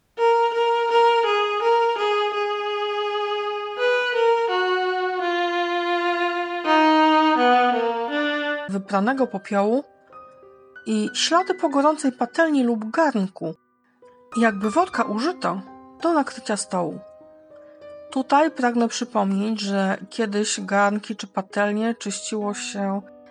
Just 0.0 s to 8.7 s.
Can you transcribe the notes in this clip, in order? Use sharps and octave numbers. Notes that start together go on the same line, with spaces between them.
A#4
A#4
A#4
G#4
A#4
G#4
G#4
B4
A#4
F#4
F4
D#4
B3
A#3
D4